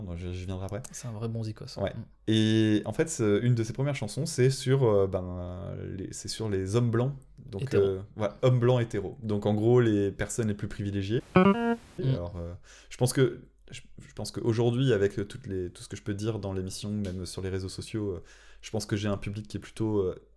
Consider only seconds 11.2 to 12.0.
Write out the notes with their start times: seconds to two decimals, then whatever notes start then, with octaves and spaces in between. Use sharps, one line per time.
11.36 F#3
11.45 G3
11.54 A#3